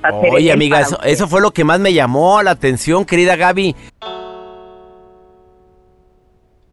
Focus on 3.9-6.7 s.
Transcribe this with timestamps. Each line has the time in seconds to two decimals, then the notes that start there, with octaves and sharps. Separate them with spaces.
4.02 F#3 A3